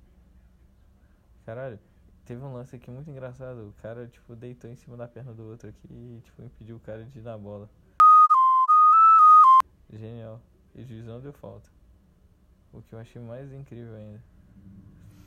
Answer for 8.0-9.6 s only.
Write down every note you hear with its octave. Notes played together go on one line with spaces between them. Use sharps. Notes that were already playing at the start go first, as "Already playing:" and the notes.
Already playing: D#6
D#6
C6
D#6
E6
D#6
C6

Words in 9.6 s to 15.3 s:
Genial. E o juiz não deu falta. O que eu achei mais incrível ainda.